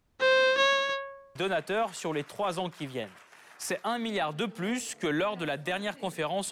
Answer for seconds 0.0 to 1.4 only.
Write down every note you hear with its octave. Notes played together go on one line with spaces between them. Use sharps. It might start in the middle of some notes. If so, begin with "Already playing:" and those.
C5
C#5